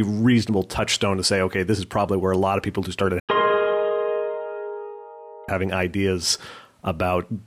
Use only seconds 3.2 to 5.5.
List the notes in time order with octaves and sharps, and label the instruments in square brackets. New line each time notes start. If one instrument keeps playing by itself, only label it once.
[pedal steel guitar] G#4 A#4 D#5 C6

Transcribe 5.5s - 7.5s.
having ideas about